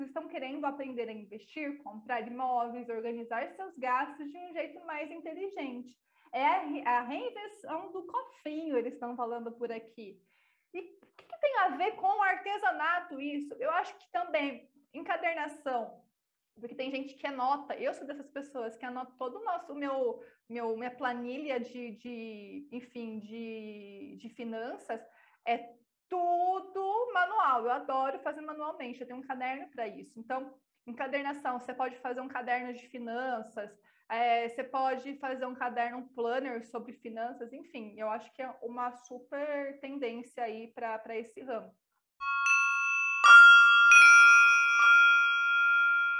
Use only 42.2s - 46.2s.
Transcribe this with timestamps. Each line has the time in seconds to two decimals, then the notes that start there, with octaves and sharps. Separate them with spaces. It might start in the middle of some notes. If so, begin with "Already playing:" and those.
Already playing: C#6 F6
42.46 E7
43.24 D6 F6
43.92 D#7
44.02 D7
44.79 D6 F6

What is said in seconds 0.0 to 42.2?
estão querendo aprender a investir, comprar imóveis, organizar seus gastos de um jeito mais inteligente. É a reinvenção do cofrinho, eles estão falando por aqui. E o que, que tem a ver com o artesanato isso? Eu acho que também encadernação, porque tem gente que anota, eu sou dessas pessoas que anota todo o nosso, meu, meu, minha planilha de, de enfim, de, de finanças, é tudo manual, eu adoro fazer manualmente, eu tenho um caderno para isso. Então, encadernação, você pode fazer um caderno de finanças, é, você pode fazer um caderno, um planner sobre finanças, enfim, eu acho que é uma super tendência aí para esse ramo.